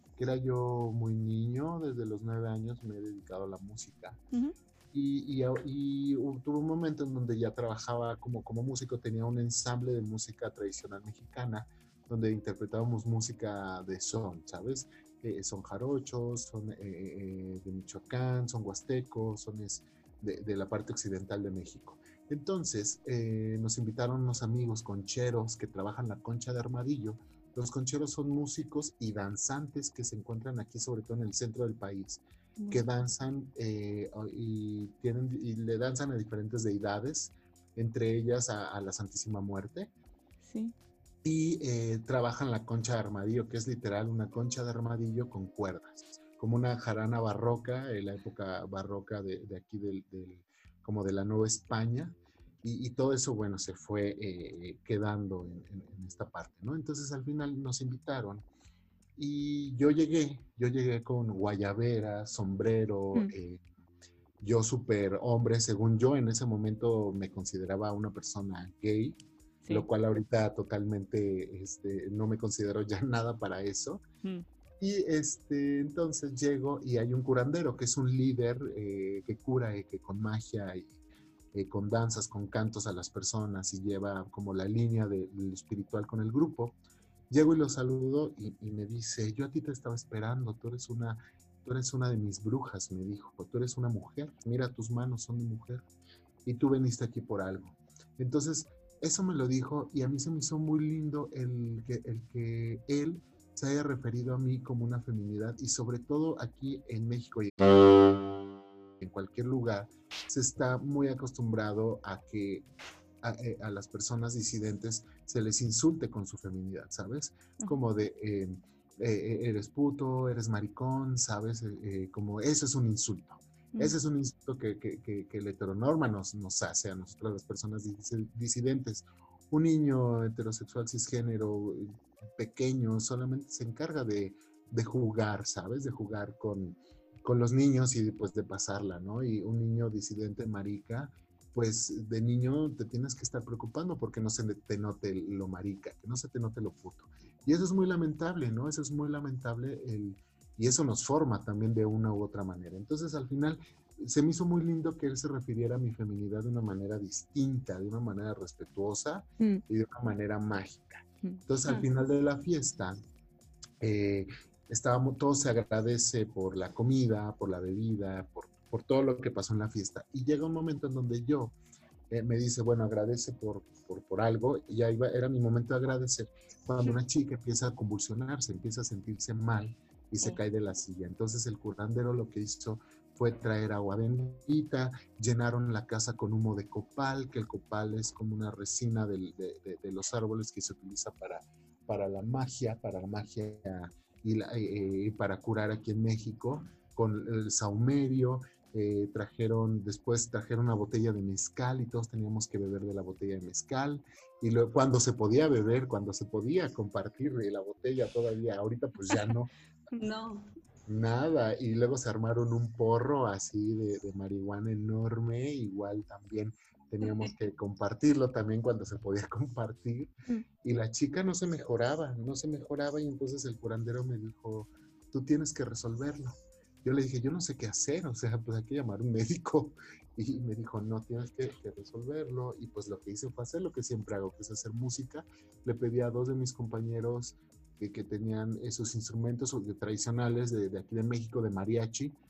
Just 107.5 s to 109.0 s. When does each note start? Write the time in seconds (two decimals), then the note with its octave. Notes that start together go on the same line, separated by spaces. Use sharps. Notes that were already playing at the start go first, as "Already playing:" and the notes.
107.61 G2